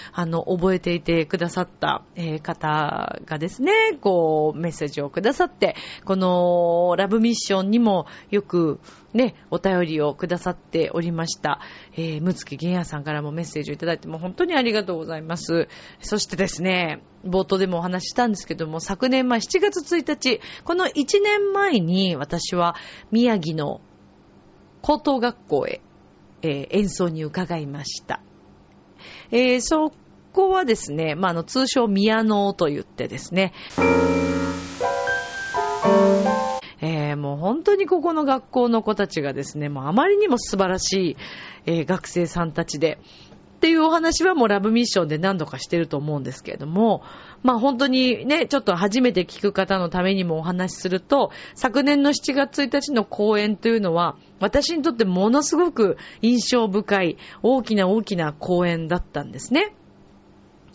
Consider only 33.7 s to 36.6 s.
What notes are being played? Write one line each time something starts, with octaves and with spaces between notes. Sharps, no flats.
F2 C#4 A#4 E6 D7
B4 C#5 F5 G5 B5
G6
G#4 F5 A5 B5
G3 A3 D5 E5 A#5 C#6
C5 G5 A5 C6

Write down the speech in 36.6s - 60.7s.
えー、もう本当にここの学校の子たちがですね、もうあまりにも素晴らしい、えー、学生さんたちで、っていうお話はもうラブミッションで何度かしてると思うんですけれども、まあ本当にね、ちょっと初めて聞く方のためにもお話しすると、昨年の7月1日の公演というのは、私にとってものすごく印象深い大きな大きな公演だったんですね。